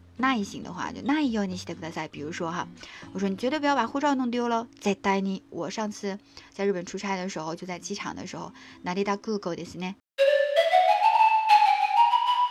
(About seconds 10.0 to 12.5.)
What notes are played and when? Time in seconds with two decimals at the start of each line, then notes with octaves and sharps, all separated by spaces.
10.19 C#5
10.26 D5
10.56 E5
10.72 F#5
10.88 G#5
11.03 A5
11.14 A#5
11.18 A5
11.49 G#5
11.66 G5
11.80 G#5
11.97 A#5
12.11 B5
12.26 B5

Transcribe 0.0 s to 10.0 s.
那一行的话，就那一要你してください。比如说哈，我说你绝对不要把护照弄丢了。在带你，我上次在日本出差的时候，就在机场的时候，哪里大哥哥的是呢？